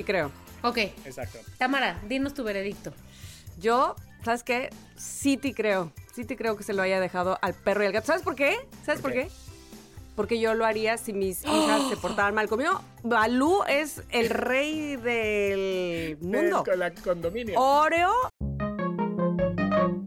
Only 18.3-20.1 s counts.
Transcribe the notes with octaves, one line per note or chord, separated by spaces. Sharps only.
C#2
G#3 D#5
F3 C#5
G#3 A#4
F3 C5
G#1 C#5
G2 D#5
D#5
F3 C#5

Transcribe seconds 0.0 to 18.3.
creo. Ok. Exacto. Tamara, dinos tu veredicto. Yo, ¿sabes qué? Sí te creo. Sí te creo que se lo haya dejado al perro y al gato. ¿Sabes por qué? ¿Sabes por qué? Porque yo lo haría si mis hijas se portaban mal conmigo. Balú es el rey del mundo. El condominio. Oreo,